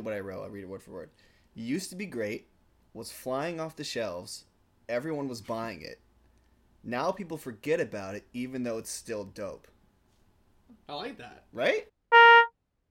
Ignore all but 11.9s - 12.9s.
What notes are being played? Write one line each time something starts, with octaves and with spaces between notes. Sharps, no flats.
A#4